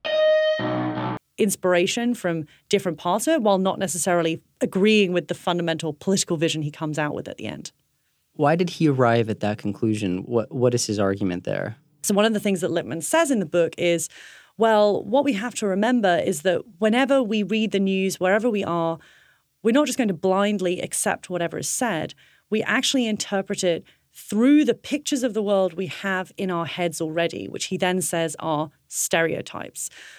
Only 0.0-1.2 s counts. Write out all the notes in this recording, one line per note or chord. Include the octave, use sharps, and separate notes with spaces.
D#5
B1
B1